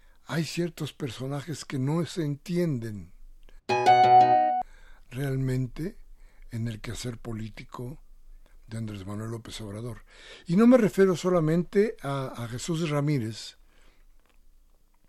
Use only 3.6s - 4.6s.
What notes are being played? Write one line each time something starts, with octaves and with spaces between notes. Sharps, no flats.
B2 G#5
B2 F#5
B2
D#4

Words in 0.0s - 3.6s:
hay ciertos personajes que no se entienden